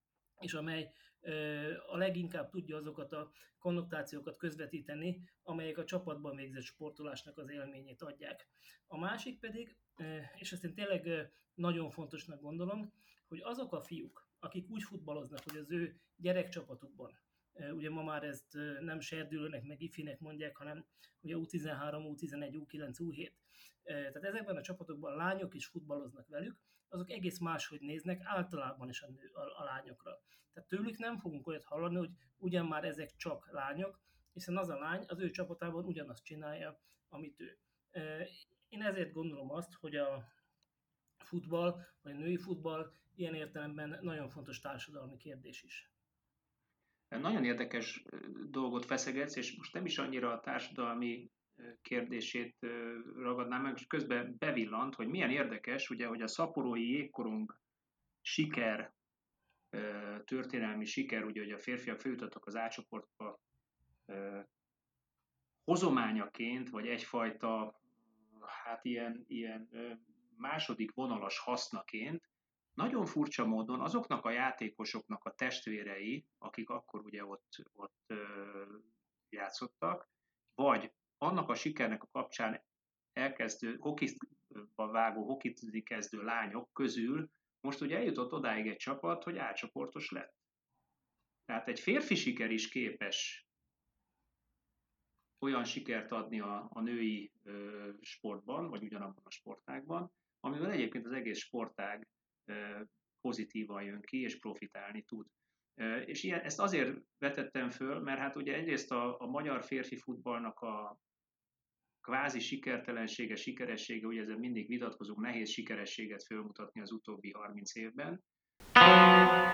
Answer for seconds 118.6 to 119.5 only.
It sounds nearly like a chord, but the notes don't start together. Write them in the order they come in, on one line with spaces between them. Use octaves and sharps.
B3 F3 F#3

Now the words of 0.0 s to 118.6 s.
és amely a leginkább tudja azokat a konnotációkat közvetíteni, amelyek a csapatban végzett sportolásnak az élményét adják. A másik pedig, és ezt én tényleg nagyon fontosnak gondolom, hogy azok a fiúk, akik úgy futballoznak, hogy az ő gyerekcsapatukban, ugye ma már ezt nem serdülőnek, meg ifinek mondják, hanem ugye U13, U11, U9, U7. Tehát ezekben a csapatokban lányok is futballoznak velük, azok egész máshogy néznek általában is a, nő, a, a lányokra. Tehát tőlük nem fogunk olyat hallani, hogy ugyan már ezek csak lányok, hiszen az a lány az ő csapatában ugyanazt csinálja, amit ő. Én ezért gondolom azt, hogy a futball, vagy a női futball ilyen értelemben nagyon fontos társadalmi kérdés is. Nagyon érdekes dolgot feszegetsz, és most nem is annyira a társadalmi kérdését ragadnám meg, és közben bevillant, hogy milyen érdekes, ugye, hogy a szaporói jégkorong siker, történelmi siker, ugye, hogy a férfiak főjutottak az átcsoportba hozományaként, vagy egyfajta hát ilyen, ilyen második vonalas hasznaként, nagyon furcsa módon azoknak a játékosoknak a testvérei, akik akkor ugye ott, ott játszottak, vagy annak a sikernek a kapcsán elkezdő, hokizba vágó, hokizni kezdő lányok közül most ugye eljutott odáig egy csapat, hogy átcsoportos lett. Tehát egy férfi siker is képes olyan sikert adni a, a női ö, sportban, vagy ugyanabban a sportágban, amivel egyébként az egész sportág pozitívan jön ki, és profitálni tud. És ilyen, ezt azért vetettem föl, mert hát ugye egyrészt a, a magyar férfi futballnak a kvázi sikertelensége, sikeressége, ugye ezzel mindig vitatkozunk, nehéz sikerességet fölmutatni az utóbbi 30 évben,